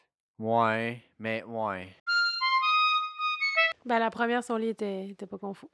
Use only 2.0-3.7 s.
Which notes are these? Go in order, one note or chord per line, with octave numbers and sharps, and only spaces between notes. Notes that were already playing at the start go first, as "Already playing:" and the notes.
F6
C6
D#6
D#6
C#7
E5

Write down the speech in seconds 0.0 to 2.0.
Ouais, mais ouais.